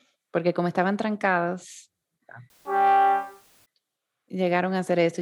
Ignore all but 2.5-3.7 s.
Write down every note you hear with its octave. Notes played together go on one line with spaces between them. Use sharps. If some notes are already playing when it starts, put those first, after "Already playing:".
G3 C#4 G4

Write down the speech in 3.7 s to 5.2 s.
llegaron a hacer esto.